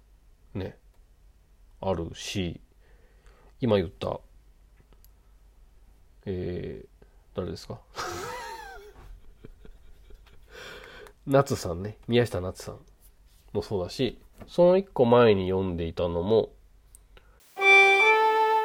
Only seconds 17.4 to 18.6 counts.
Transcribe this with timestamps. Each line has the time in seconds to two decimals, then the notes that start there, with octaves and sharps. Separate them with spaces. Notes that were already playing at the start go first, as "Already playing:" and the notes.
17.60 G4 D6
18.04 A4